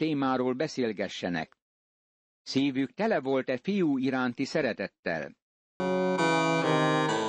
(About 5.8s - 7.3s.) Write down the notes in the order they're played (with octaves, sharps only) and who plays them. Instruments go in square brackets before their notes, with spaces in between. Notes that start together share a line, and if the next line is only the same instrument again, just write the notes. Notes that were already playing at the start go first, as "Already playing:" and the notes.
Already playing: [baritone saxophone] C#3 [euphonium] F#3
[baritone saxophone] C#3 [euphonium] E3
[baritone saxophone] C3 [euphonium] D#3
[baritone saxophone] A2